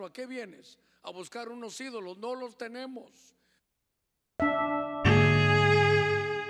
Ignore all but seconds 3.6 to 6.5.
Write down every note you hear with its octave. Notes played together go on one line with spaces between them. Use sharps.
D4 E5
G#2 D3 A#3 G#4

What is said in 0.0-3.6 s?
¿A qué vienes? A buscar unos ídolos. No los tenemos.